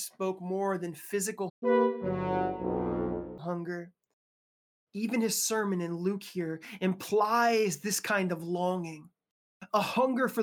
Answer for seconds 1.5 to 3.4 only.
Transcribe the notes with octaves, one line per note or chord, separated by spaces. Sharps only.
A#3 G4 B4
G1 F#3
B1 F2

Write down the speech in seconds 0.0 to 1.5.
spoke more than physical